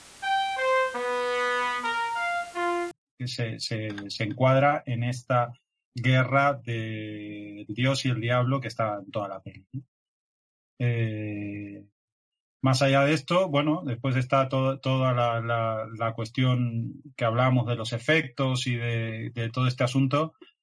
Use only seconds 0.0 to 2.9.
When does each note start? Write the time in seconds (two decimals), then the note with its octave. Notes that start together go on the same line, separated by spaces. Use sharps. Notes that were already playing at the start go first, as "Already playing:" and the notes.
0.22 G5
0.56 C5
0.95 B3
1.83 A#4
2.15 F5
2.55 F4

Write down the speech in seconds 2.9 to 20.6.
que se, se, encuadra en esta guerra de Dios y el diablo que está en toda la peli. Eh, más allá de esto, bueno, después está toda la, la, cuestión que hablábamos de los efectos y de, todo este asunto,